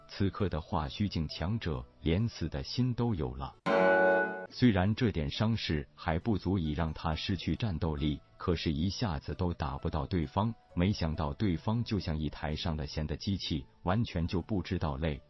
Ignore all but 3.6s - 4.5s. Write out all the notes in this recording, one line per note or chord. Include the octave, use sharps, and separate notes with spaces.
F#2 A2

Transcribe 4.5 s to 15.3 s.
虽然这点伤势还不足以让他失去战斗力，可是，一下子都打不到对方。没想到对方就像一台上了弦的机器，完全就不知道累。